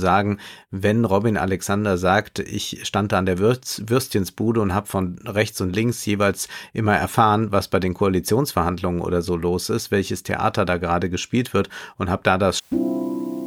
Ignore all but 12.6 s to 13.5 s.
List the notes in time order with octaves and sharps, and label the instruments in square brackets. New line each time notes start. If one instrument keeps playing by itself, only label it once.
[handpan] G3 C4 D4 E4 F4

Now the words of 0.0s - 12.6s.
sagen, wenn Robin Alexander sagt, ich stand da an der Würz, Würstchensbude und habe von rechts und links jeweils immer erfahren, was bei den Koalitionsverhandlungen oder so los ist, welches Theater da gerade gespielt wird und habe da das